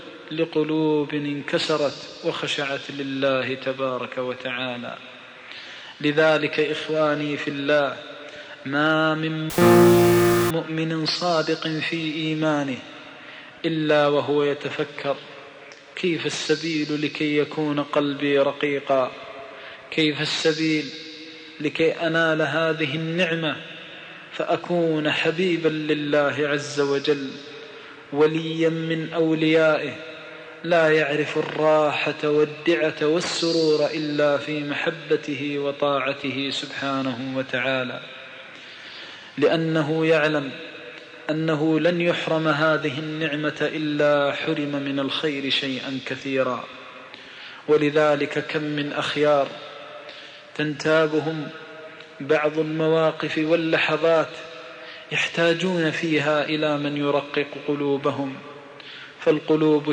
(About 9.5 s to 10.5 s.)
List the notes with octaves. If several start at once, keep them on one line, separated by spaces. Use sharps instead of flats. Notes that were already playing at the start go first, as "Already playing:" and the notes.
A#2 F3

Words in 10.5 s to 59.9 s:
مؤمن صادق في إيمانه إلا وهو يتفكر كيف السبيل لكي يكون قلبي رقيقا؟ كيف السبيل لكي أنال هذه النعمة فأكون حبيبا لله عز وجل؟ وليا من أوليائه لا يعرف الراحة والدعة والسرور إلا في محبته وطاعته سبحانه وتعالى. لأنه يعلم أنه لن يحرم هذه النعمة إلا حرم من الخير شيئا كثيرا. ولذلك كم من أخيار تنتابهم بعض المواقف واللحظات يحتاجون فيها إلى من يرقق قلوبهم فالقلوب